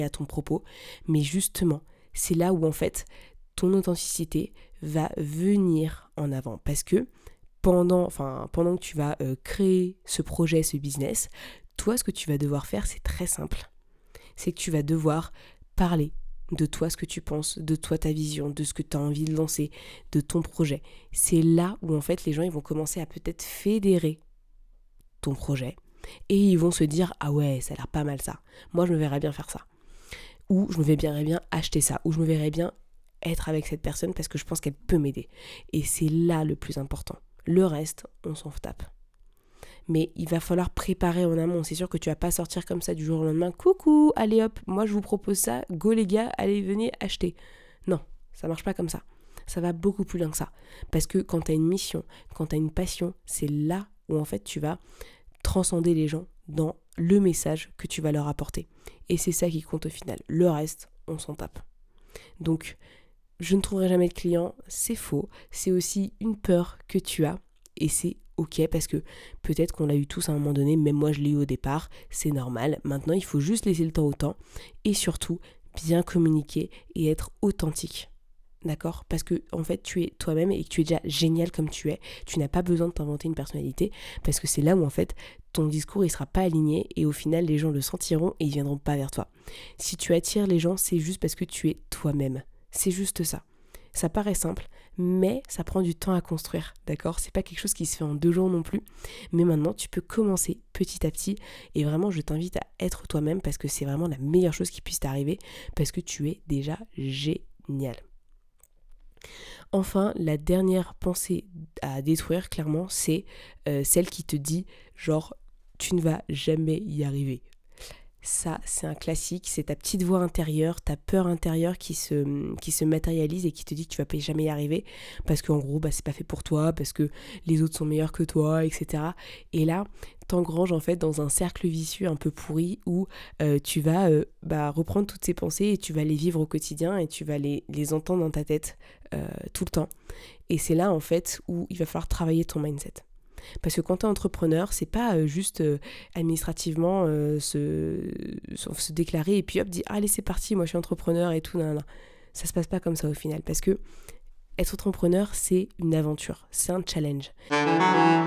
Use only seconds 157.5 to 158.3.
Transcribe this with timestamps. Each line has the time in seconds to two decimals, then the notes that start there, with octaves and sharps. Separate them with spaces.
157.51 D3
157.66 E3
157.80 F#3
157.94 E3